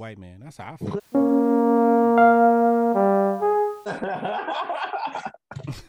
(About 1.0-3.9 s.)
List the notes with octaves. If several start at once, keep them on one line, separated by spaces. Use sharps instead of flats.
A#3 C#4
F5
G3
G#4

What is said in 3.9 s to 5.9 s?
I'm